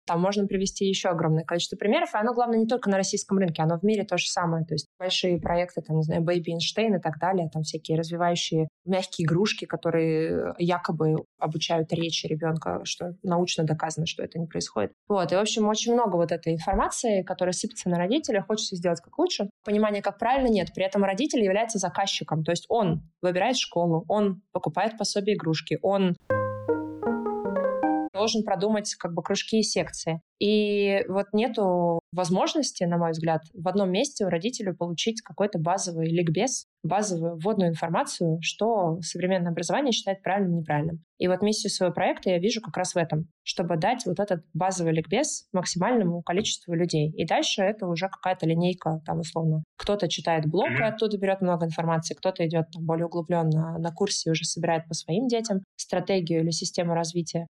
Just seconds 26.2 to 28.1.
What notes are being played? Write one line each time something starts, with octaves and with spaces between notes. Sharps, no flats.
G#2 C5
D#4 A#4
G#4
A#3 A#4
G#4
G3 A#4
C#5
C5
D#4 G5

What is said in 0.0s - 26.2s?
Там можно привести еще огромное количество примеров, и оно, главное, не только на российском рынке, оно в мире то же самое. То есть большие проекты, там, не знаю, Baby Einstein и так далее, там всякие развивающие мягкие игрушки, которые якобы обучают речи ребенка, что научно доказано, что это не происходит. Вот, и, в общем, очень много вот этой информации, которая сыпется на родителя, хочется сделать как лучше. Понимания, как правильно, нет. При этом родитель является заказчиком, то есть он выбирает школу, он покупает пособие игрушки, он